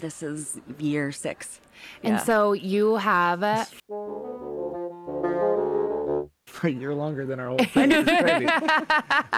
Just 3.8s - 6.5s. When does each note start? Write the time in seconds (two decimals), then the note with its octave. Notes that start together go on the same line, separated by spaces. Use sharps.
3.89 G#3
4.07 D2
4.23 B3
4.40 D2
4.57 F3
4.73 F3
4.89 F3
5.06 D2
5.23 F3
5.40 G#3
5.56 D2
5.72 G#3
5.89 D2
6.06 D2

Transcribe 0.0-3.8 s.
This is year six. And Yeah. so you have uh,